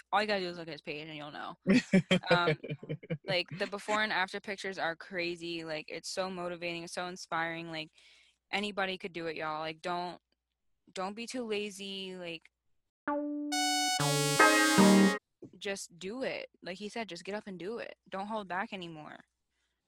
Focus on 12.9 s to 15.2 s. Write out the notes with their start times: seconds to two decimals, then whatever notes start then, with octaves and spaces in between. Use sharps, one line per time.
13.08 D4
13.52 F#5
14.00 D3 C#4
14.39 D#4 G#4 C5 D#5
14.78 G3 A#3 D#4